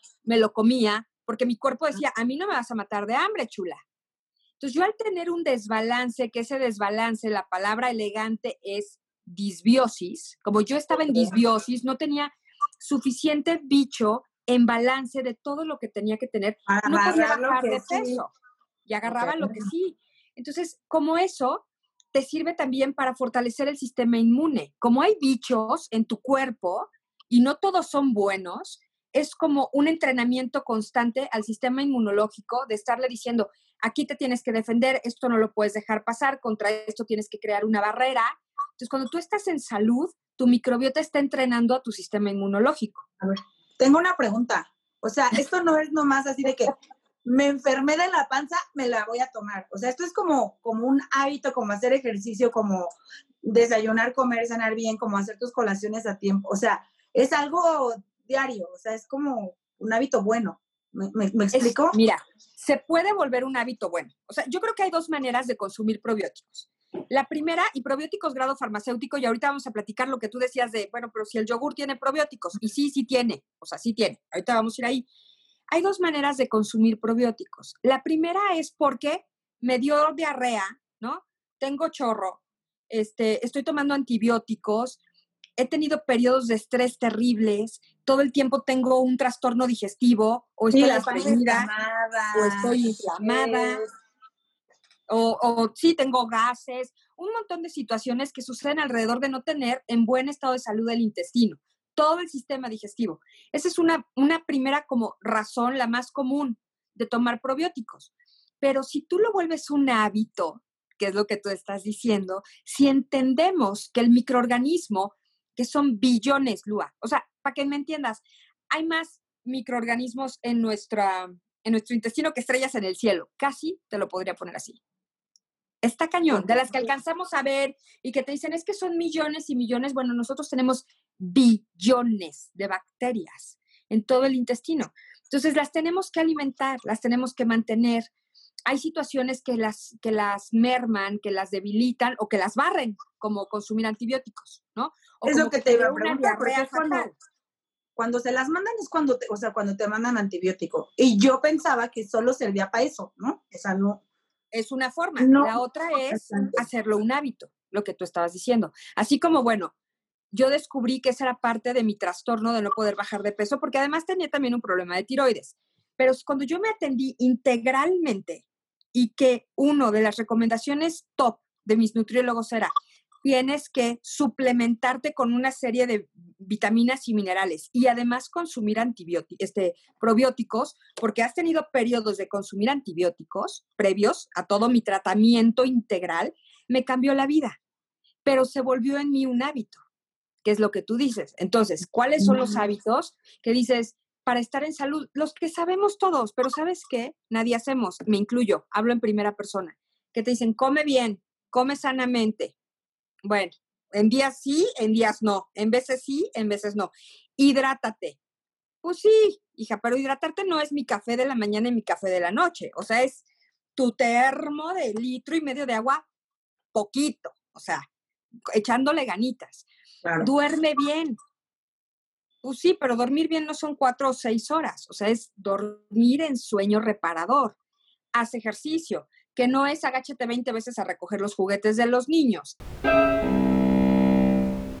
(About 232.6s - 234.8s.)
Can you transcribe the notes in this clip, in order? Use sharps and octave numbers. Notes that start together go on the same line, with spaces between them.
C#3 G4 G#4 E5
C2